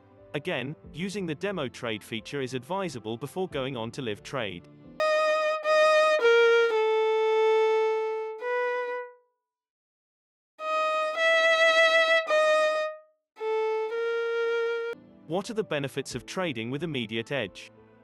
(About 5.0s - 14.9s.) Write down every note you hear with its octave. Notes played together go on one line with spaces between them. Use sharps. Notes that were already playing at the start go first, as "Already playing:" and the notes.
Already playing: D#5
D#5
A#4
A4
B4
D#5
E5
D#5
A4
A#4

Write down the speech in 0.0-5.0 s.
Again, using the demo trade feature is advisable before going on to live trade.